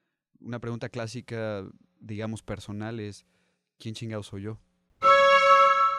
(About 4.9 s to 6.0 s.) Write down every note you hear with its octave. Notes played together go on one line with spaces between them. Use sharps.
C#5 E6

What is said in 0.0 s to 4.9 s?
Una pregunta clásica, digamos, personal es ¿quién chingado soy yo?